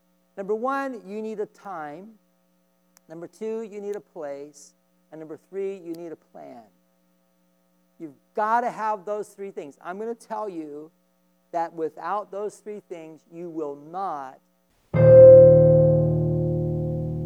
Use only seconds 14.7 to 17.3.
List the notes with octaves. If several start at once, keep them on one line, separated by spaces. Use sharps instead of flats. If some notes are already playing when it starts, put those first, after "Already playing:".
D#1 C5